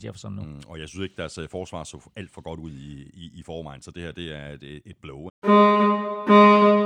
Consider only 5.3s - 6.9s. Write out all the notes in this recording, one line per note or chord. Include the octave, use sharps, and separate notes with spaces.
G#3
G#3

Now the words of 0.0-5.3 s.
Jefferson nu. Mm, og jeg synes ikke, deres uh, forsvar så alt for godt ud i, i, i forvejen, så det her det er et, et blow.